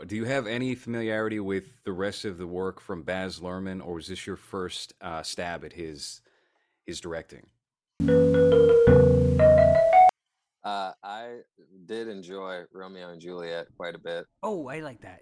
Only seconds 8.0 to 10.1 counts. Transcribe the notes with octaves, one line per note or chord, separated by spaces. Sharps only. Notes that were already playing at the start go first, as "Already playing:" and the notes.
Already playing: F#2 E3 A#3 C#4
B4
B4
A#4
A#4
E2 C#3 F#3 B3 B4
D#5
E5
E5
F#5